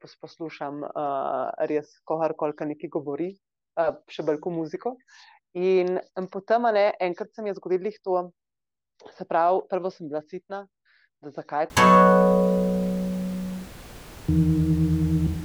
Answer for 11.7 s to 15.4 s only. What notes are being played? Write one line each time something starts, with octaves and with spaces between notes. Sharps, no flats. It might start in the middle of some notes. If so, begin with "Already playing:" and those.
F#3 B3 D#4 A4 C#5
E2 D#3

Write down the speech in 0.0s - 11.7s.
pos poslušam uh, res kogarkoli, ki nekaj govori, uh, še kot muziko. In, in potem, ne, enkrat se mi je zgodilo to, se pravi, prvo sem bila sitna, da zakaj